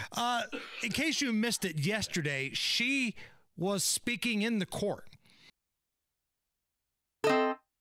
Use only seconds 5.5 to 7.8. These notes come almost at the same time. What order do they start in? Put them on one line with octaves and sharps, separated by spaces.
A4 D#5 C4